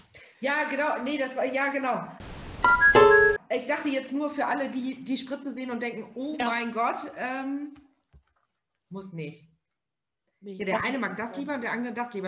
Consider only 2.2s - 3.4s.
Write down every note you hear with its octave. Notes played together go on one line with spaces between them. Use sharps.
B5 F6
G#6
G#4 A4 C#5 C6
G#6